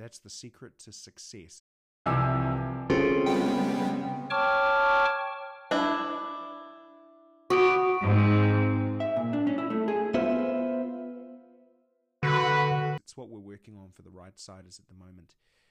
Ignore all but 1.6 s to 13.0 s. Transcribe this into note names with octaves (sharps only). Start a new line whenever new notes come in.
C2 C3 E3 F3 G#5 E6
C#3 C4 F4 G#4 A4
G3 G#3 B3 G5
C#5 G5 A5 C#6 D6 F6
D4 E4
F#4 D5 B5 C#6 D#6 D7
G#2 C4
E5
A#2
D4
C#4
E4
A3
G#4
B3 F4 C5 E5
D3 F#4 B4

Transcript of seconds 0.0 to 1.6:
that's the secret to success.